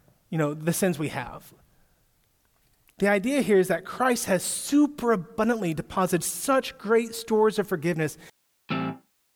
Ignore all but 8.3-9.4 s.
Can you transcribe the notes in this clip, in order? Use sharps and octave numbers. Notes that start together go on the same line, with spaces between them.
A2 E3 G3 C4